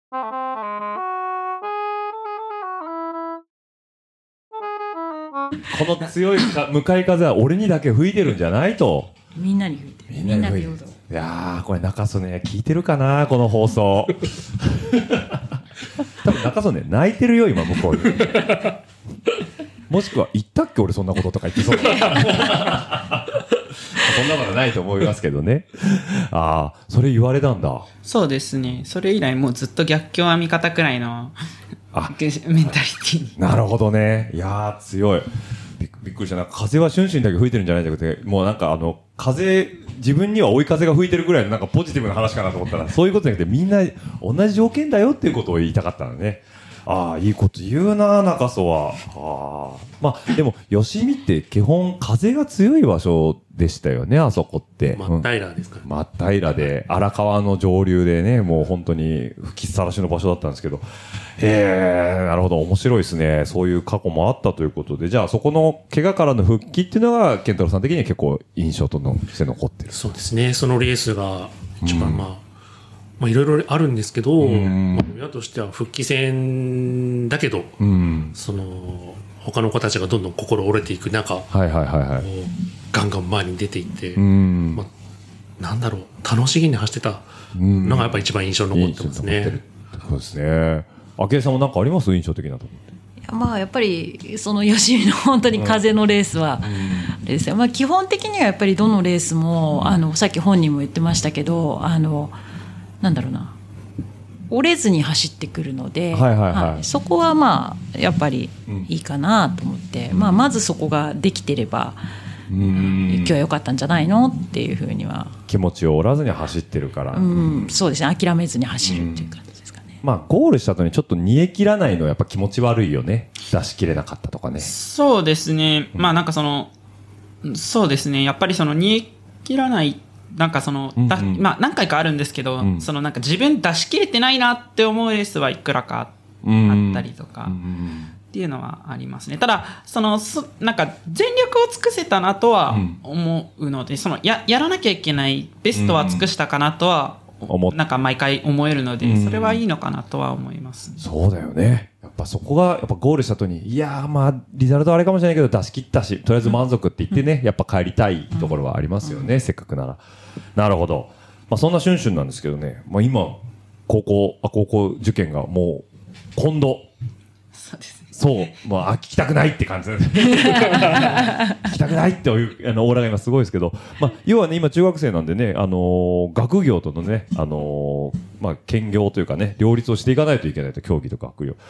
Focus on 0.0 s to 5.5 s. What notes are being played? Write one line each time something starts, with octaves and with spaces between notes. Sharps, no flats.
C4
A3
C4
A3
G#3
G#3
F#4
G#4
A4
G#4
A4
G#4
F#4
D#4
E4
E4
A4
G#4
G#4
E4
D#4
C#4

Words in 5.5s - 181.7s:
この強いか向かい風は俺にだけ吹いてるんじゃないと。みんなに吹いてる。みんな平等。いやー、これ中曽ね、聞いてるかなこの放送。多分中曽ね、泣いてるよ、今、向こうに。もしくは、言ったっけ俺そんなこととか言ってそうだなそんなことないと思いますけどね。ああ、それ言われたんだ。そうですね。それ以来もうずっと逆境は味方くらいのあメンタリティに。なるほどね。いやー、強い。びっくりした。なんか風はシュンシュンだけ吹いてるんじゃないじゃなくて、もうなんかあの、風、自分には追い風が吹いてるぐらいのなんかポジティブな話かなと思ったら、そういうことじゃなくて、みんな同じ条件だよっていうことを言いたかったのね。ああ、いいこと言うな、中曽は。ああ。まあ、でも、吉見って基本風が強い場所でしたよね、あそこって。真っ平らですから、真っ平らで、荒川の上流でね、もう本当に吹きさらしの場所だったんですけど、へえ、なるほど、面白いですね。そういう過去もあったということで、じゃあそこの怪我からの復帰っていうのが、ケンタロウさん的には結構印象として残ってる。そうですね。そのレースが一番まあ、まあいろいろあるんですけど、んまあ親としては復帰戦だけど、うん。その、他の子たちがどんどん心折れていく中、こはいはいはいはい。うガンガン前に出ていって、うん。まなんだろう、楽しげに走ってたうんのがやっぱ一番印象に残ってますね。そうですね。明恵さんもなんかあります？印象的なとこいやまあやっぱりその吉見の本当に風のレースは、あれですよまあ、基本的にはやっぱりどのレースもあのさっき本人も言ってましたけどあのなんだろうな折れずに走ってくるので、はいはいはいそこはまあやっぱりいいかなと思って、まあ、まずそこができてれば、うん今日は良かったんじゃないのっていうふうには、気持ちを折らずに走ってるから。うん、そうですね諦めずに走るっていう感じですかね。まあ、ゴールした後にちょっと煮え切らないのはやっぱ気持ち悪いよね。出し切れなかったとかね。そうですね。まあなんかその、そうですね。やっぱりその煮え切らない、なんかその、だうんうん。まあ何回かあるんですけど、うん。そのなんか自分出し切れてないなって思うレースはいくらかうん。あったりとか、うんっていうのはありますね。ただ、その、そなんか全力を尽くせたなとはうん。思うので、その、や、やらなきゃいけないベストは尽くしたかなとは、なんか毎回思えるので、うん。それはいいのかなとは思います。そうだよね。やっぱそこが、やっぱゴールした後に、いやーまあ、リザルトあれかもしれないけど出し切ったし、とりあえず満足って言ってね、やっぱ帰りたいところはありますよね、せっかくなら。なるほど。まあそんなシュンシュンなんですけどね、まあ今、高校、あ、高校受験がもう、今度、そうですね。そう、まあ、あ聞きたくないって感じですね。聞きたくないっていう、あの、オーラが今すごいですけど、まあ、要はね、今中学生なんでね、あのー学業とのね、あのーまあ、兼業というかね、両立をしていかないといけないと、競技とか学業。